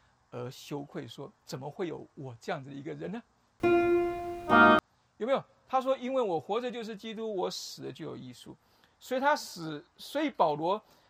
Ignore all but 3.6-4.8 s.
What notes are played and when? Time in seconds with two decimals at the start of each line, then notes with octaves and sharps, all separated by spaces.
3.63 F4
4.49 G#2 A#3 D#4 F#4 F5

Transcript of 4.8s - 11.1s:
有没有？他说：“因为我活着就是基督，我死了就有艺术。”所以他死，所以保罗